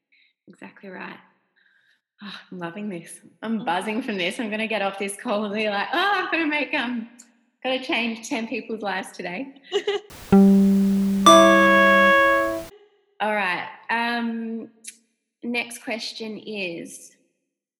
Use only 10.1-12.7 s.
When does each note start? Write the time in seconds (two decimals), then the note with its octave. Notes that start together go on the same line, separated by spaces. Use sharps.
10.32 G3
11.26 E4 C#5 D6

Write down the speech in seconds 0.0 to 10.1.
exactly right. Oh, I'm loving this. I'm buzzing from this. I'm going to get off this call and be like, oh, I've got to make um, got to change ten people's lives today.